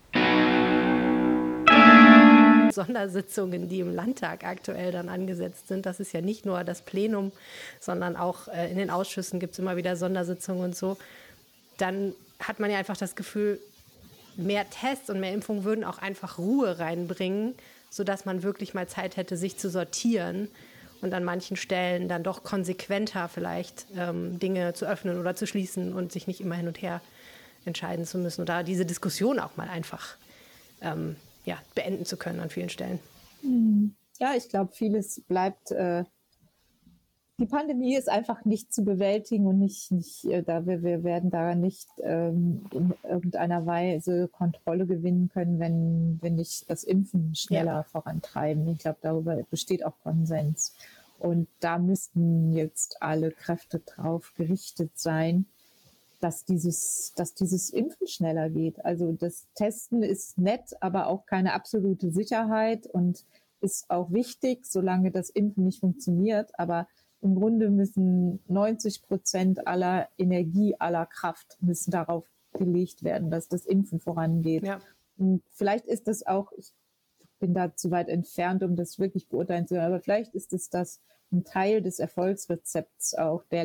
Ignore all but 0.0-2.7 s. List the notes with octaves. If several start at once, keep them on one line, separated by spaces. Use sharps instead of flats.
B3 D#4 F#4
A3 A#3 D4 E5 G#5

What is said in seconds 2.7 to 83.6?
Sondersitzungen, die im Landtag aktuell dann angesetzt sind. Das ist ja nicht nur das Plenum, sondern auch äh, in den Ausschüssen gibt es immer wieder Sondersitzungen und so. Dann hat man ja einfach das Gefühl, mehr Tests und mehr Impfungen würden auch einfach Ruhe reinbringen, sodass man wirklich mal Zeit hätte, sich zu sortieren und an manchen Stellen dann doch konsequenter vielleicht ähm, Dinge zu öffnen oder zu schließen und sich nicht immer hin und her entscheiden zu müssen oder diese Diskussion auch mal einfach ähm, ja, beenden zu können an vielen Stellen. Mhm. Ja, ich glaube, vieles bleibt. Äh, die Pandemie ist einfach nicht zu bewältigen und nicht, nicht äh, da wir, wir werden daran nicht ähm, in irgendeiner Weise Kontrolle gewinnen können, wenn wenn nicht das Impfen schneller ja. vorantreiben. Ich glaube, darüber besteht auch Konsens. Und da müssten jetzt alle Kräfte drauf gerichtet sein, dass dieses, dass dieses Impfen schneller geht. Also das Testen ist nett, aber auch keine absolute Sicherheit und ist auch wichtig, solange das Impfen nicht funktioniert. Aber im Grunde müssen 90 Prozent aller Energie, aller Kraft müssen darauf gelegt werden, dass das Impfen vorangeht. Ja. Und vielleicht ist das auch, ich bin da zu weit entfernt, um das wirklich beurteilen zu können. Aber vielleicht ist es das ein Teil des Erfolgsrezepts auch der